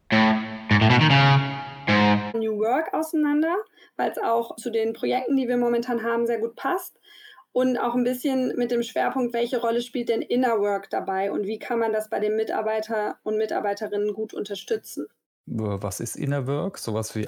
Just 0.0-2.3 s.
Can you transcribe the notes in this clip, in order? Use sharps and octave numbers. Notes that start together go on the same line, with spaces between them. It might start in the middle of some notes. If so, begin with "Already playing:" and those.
A2
G#2
A2
B2
D#3
C#3
G#2